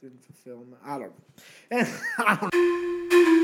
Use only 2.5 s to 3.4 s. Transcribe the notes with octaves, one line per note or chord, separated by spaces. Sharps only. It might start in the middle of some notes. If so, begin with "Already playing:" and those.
F4
F4
E4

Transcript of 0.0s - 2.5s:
and fulfillment. I don't know, and I don't